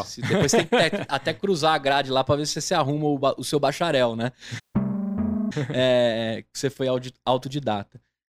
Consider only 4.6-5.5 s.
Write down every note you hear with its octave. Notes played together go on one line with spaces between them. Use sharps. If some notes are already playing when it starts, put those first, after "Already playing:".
C3 G3 A3
F2 G#3 A#3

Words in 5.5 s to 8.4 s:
É, que você foi autodidata.